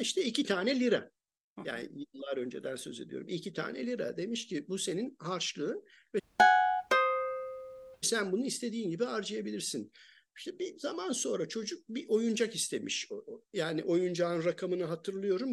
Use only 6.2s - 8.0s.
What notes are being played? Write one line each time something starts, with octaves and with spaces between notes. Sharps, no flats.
F#5 G#5
C5 D#6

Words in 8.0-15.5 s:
sen bunu istediğin gibi harcayabilirsin. İşte bir zaman sonra çocuk bir oyuncak istemiş. Yani oyuncağın rakamını hatırlıyorum